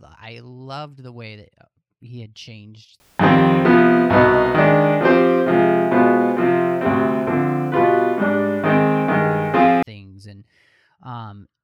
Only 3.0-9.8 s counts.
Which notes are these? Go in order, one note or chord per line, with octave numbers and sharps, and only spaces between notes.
F2 D#3 G3 C4
C3 F3 B3
C2 B2 B3 D#4
D#3 G#3 D4
F3 C4 G4 C5
C3 F3 G#3
B2 G#3 B3 F4 C5
C3 F3 C4
D2 C3 G3 C4
D3 F3 C4
B2 G3 B3 F4 B4
G#2 G3 D4
D#3 G#3 C4 D#4
G2 D#3 G#3
F3 C4 F4 G#4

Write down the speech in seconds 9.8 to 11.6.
things and um